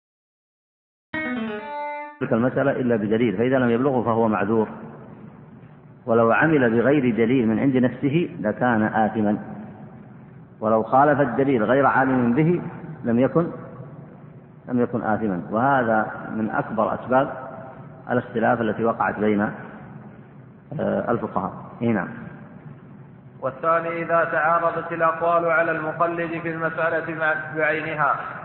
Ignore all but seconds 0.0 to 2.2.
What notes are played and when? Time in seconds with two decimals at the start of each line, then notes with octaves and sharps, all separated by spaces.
1.14 D#4
1.25 B3
1.36 A3
1.48 G#3
1.59 D4